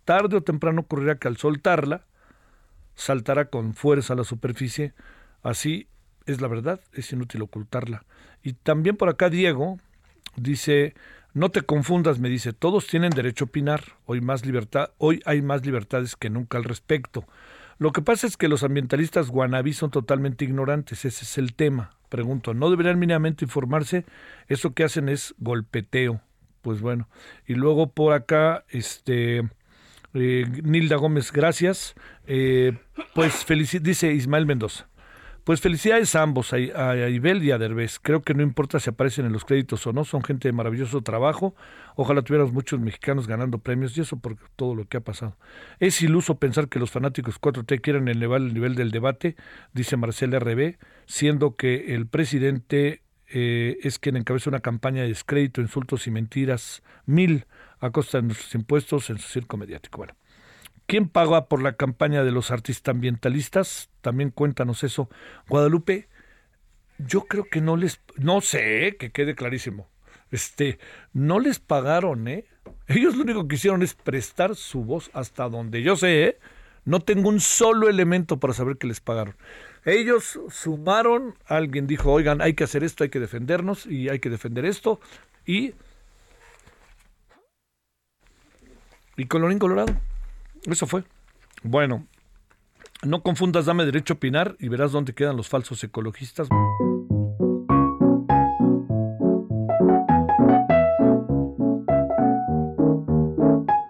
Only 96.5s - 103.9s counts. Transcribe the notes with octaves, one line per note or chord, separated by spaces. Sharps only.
G#2 B5
F#3 B3
G#2
F#3 B3
C#2 C#6
B2 F#3 C#4
C#2 G#5
B2 F#3 C#4
A2
F#3 A3 C#4
A2
E5
F#3 A3 C#4
F#5
E2 G#5
G#5
B2 A3 C#4
F#5
E2 E5
B2 A3 C#4
C#2
B2 A3 C#4
C#2 E5
E5
B2 A3 C#4 F#5
D#2
D#3 A3 C#4
D#2
D#3 A3 C#4
G#5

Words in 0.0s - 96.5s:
Tarde o temprano ocurrirá que al soltarla, saltará con fuerza a la superficie. Así es la verdad, es inútil ocultarla. Y también por acá Diego dice, no te confundas, me dice, todos tienen derecho a opinar, hoy, más libertad, hoy hay más libertades que nunca al respecto. Lo que pasa es que los ambientalistas guanabí son totalmente ignorantes, ese es el tema. Pregunto, ¿no deberían mínimamente informarse? Eso que hacen es golpeteo. Pues bueno, y luego por acá, este, eh, Nilda Gómez, gracias. Eh, pues dice Ismael Mendoza. Pues felicidades a ambos, a, Ibel y a Derbez. Creo que no importa si aparecen en los créditos o no, son gente de maravilloso trabajo. Ojalá tuviéramos muchos mexicanos ganando premios y eso por todo lo que ha pasado. Es iluso pensar que los fanáticos 4T quieran elevar el nivel del debate, dice Marcela RB, siendo que el presidente eh, es quien encabeza una campaña de descrédito, insultos y mentiras mil a costa de nuestros impuestos en su circo mediático. Bueno. ¿Quién paga por la campaña de los artistas ambientalistas? También cuéntanos eso. Guadalupe, yo creo que no les, no sé, que quede clarísimo. Este, no les pagaron, ¿eh? Ellos lo único que hicieron es prestar su voz hasta donde yo sé, ¿eh? No tengo un solo elemento para saber que les pagaron. Ellos sumaron, alguien dijo, oigan, hay que hacer esto, hay que defendernos y hay que defender esto. Y. Y colorín colorado. Eso fue. Bueno, no confundas, dame derecho a opinar y verás dónde quedan los falsos ecologistas.